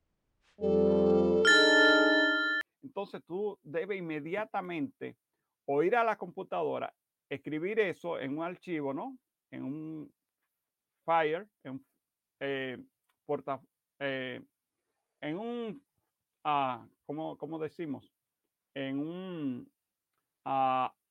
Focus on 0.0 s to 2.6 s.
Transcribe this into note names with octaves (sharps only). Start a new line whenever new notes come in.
F2 G3 A4
D4 D#4 G#4 F6 A6